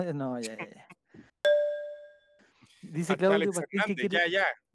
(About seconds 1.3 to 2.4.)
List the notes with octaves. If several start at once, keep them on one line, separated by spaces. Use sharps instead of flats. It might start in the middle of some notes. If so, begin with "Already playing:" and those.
D5